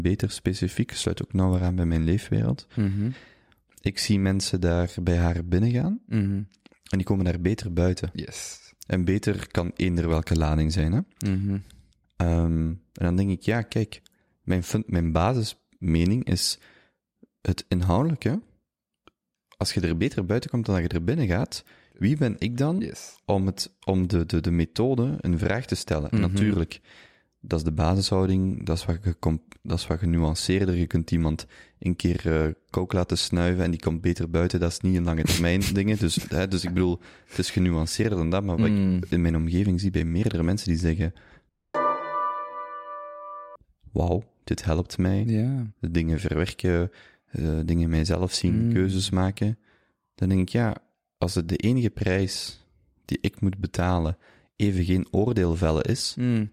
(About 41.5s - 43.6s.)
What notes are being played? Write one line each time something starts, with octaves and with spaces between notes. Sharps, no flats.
B4 D5